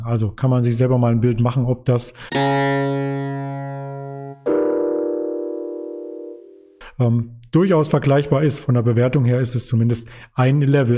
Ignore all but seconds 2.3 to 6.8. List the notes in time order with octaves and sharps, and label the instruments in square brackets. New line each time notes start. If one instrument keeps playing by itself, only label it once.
[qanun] C#3 A#5
[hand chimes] D#4 F4 G4 A#4 B4 D5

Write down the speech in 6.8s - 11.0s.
ähm, durchaus vergleichbar ist. Von der Bewertung her ist es zumindest ein Level.